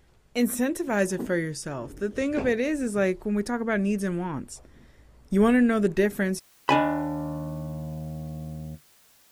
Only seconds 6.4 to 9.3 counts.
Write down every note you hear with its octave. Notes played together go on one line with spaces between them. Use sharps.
D#2 D4 G#5 B5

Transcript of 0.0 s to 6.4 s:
incentivize it for yourself. The thing of it is, is like when we talk about needs and wants, you want to know the difference.